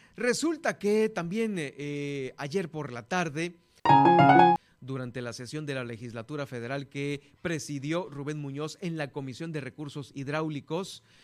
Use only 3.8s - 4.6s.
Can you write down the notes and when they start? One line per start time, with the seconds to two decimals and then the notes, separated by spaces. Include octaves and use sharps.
3.85 A#5
3.89 C#3 G#5
4.05 F3 G#5
4.19 C#3 F5
4.29 F#5
4.35 F3 G#5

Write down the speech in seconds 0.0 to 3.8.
Resulta que también eh, eh, ayer por la tarde,